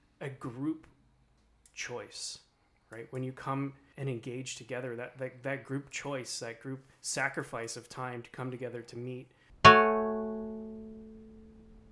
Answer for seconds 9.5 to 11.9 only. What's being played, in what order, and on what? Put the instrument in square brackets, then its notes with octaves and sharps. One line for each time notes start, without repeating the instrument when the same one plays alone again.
[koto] A3 F#4 C#5 G#5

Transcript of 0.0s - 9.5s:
a group choice, right? When you come and engage together, that, that, that group choice, that group sacrifice of time to come together to meet,